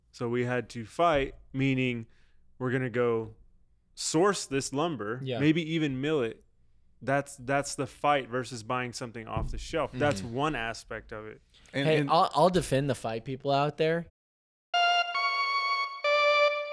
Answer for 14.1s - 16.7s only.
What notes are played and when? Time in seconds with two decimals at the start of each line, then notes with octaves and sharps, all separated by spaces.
14.74 F5
15.15 C#6
16.04 D5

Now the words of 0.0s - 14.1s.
So we had to fight, meaning we're gonna go source this lumber, Yeah. maybe even mill it. That's that's the fight versus buying something off the shelf. That's Mm-hmm. one aspect of it. And, Hey, and- I'll, I'll defend the fight people out there.